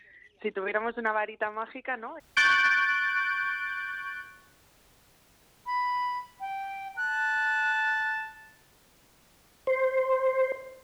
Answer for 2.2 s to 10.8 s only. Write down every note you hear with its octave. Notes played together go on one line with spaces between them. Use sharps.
C#6 F#6 G6 A6 D7
B5
G5
A5 F#6
C5